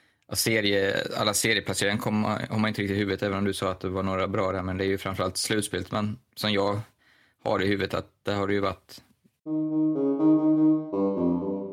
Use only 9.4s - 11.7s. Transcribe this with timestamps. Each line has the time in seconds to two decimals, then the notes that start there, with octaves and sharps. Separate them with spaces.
9.46 D#3
9.70 D#3
9.95 C#3
10.19 D#3
10.38 D#3
10.56 D#3
10.92 G2
11.16 F2
11.41 G2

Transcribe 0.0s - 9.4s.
serie, alla serieplaceringar kommer, har man inte riktigt i huvudet, även om du sa att det var några bra där, men det är ju framförallt slutspelet man, som jag har i huvudet, att det har det ju varit